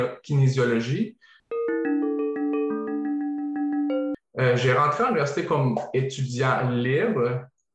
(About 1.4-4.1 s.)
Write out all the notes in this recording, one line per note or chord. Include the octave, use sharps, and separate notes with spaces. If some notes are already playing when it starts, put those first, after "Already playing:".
A#4
E4
D4
A4
A4
D4
A4
A3
D4
D4
D4
D4
D4
D4
C5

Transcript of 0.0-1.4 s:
kinésiologie.